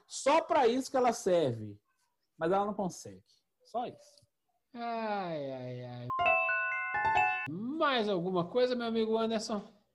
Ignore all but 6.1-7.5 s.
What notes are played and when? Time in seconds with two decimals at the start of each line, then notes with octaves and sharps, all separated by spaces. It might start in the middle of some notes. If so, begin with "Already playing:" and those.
Already playing: C6
6.19 F5
6.25 E5 F#5 E7
6.49 F#6
6.72 C7
6.94 G#5 A6
7.05 A5
7.15 F#5 G#5 E7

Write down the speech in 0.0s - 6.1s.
Só para isso que ela serve. Mas ela não consegue. Só isso. Ai, ai, ai.